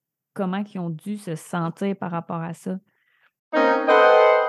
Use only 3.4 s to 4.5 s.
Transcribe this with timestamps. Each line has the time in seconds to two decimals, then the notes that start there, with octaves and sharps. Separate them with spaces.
3.54 A#3 C4 C#4 D#4
3.87 A4 B4 C5 D#5 F#5 G5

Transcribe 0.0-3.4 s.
comment ils ont dû se sentir par rapport à ça?